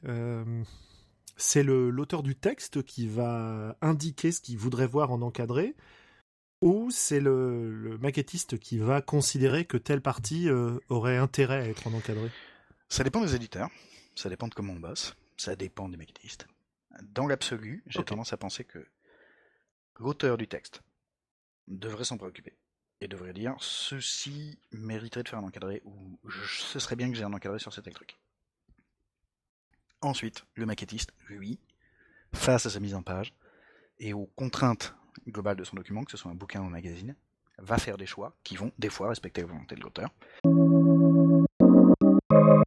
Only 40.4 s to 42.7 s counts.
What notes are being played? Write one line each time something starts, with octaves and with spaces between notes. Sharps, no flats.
E3 C#4
F#3 A#3 C4 C#4 D#4
G3 C#4 D#4
D#3 G#3 C5 C#5 D#5